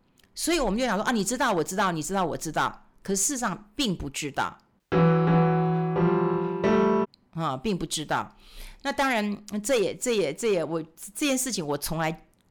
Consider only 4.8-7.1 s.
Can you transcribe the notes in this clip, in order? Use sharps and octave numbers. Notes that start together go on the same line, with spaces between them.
E3 F#3
E3 F#3
F3 G3
G3 A3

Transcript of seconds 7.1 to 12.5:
啊，并不知道。那当然，这也这也这也我这件事情，我从来